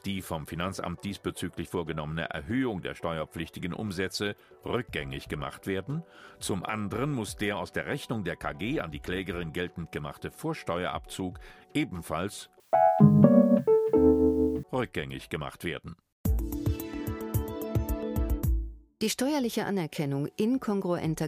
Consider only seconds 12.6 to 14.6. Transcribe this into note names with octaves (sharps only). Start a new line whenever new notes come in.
E5 F#5 G#5
G2 D3 D#3 G#3
G3 A#3 B3 C#5 D5
A4
D#2 C4 D#4 A4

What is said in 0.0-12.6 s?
die vom Finanzamt diesbezüglich vorgenommene Erhöhung der steuerpflichtigen Umsätze rückgängig gemacht werden, zum anderen muss der aus der Rechnung der KG an die Klägerin geltend gemachte Vorsteuerabzug ebenfalls